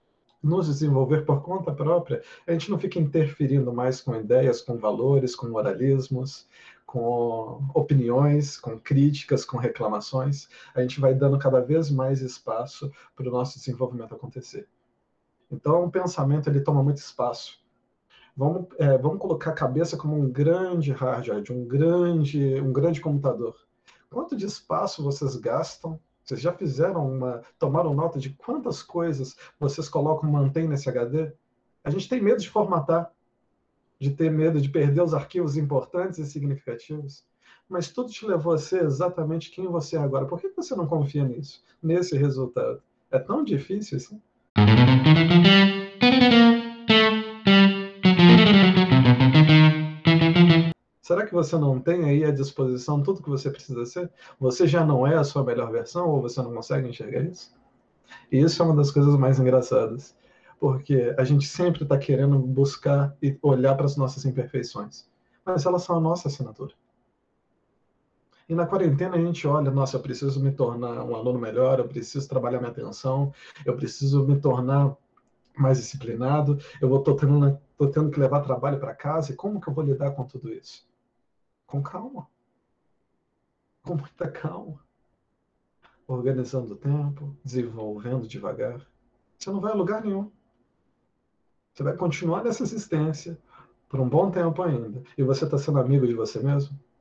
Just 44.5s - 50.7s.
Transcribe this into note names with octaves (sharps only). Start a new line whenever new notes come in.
G#2
A2
B2
C3
D#3
E3
F3
G3
B3
C4
B3
A#3
A3
G3
F#3
F3
A#3
A3
G#3
G3
F#3
F#3
C3
B2
C3
D#3
D#3
E3
E3
F3
E3